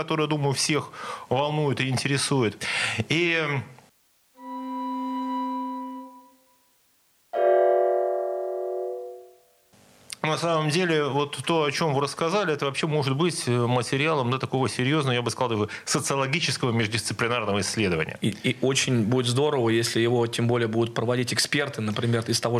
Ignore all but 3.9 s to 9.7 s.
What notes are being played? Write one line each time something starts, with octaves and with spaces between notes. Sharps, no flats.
C4 B5
F#4 G#4 B4 D5 E5 F5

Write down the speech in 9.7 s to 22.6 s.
на самом деле, вот то, о чем вы рассказали, это вообще может быть э, материалом да, такого серьезного, я бы сказал, социологического междисциплинарного исследования. И, и очень будет здорово, если его тем более будут проводить эксперты, например, из того